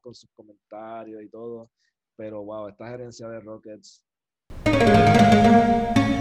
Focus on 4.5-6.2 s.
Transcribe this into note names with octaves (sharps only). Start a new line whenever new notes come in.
D#4
C#4
A#3
G#3
F3
D#3
A#3
G#3
G#3
A#3
C#4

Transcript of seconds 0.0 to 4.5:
con sus comentarios y todo, pero wow, esta gerencia de Rockets